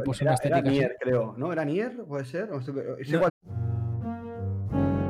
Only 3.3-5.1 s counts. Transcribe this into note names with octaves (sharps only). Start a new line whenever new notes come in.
F#2 A#2
A#3
G2
F#1 D#3 F3 G3 A3 C#4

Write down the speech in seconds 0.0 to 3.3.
pues una estética. Era Nier, creo, ¿no? ¿Era Nier? ¿Puede ser?